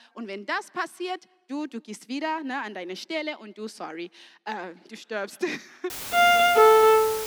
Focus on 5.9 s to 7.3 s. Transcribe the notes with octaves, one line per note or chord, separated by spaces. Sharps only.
F5
A4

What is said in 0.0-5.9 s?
Und wenn das passiert, du, du gehst wieder ne, an deine Stelle und du, sorry, äh, du stirbst.